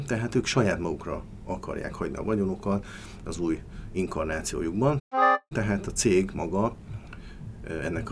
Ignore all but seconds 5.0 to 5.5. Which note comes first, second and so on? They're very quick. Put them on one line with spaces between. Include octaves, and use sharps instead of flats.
C4 G#4 D5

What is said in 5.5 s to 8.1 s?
tehát a cég maga, ennek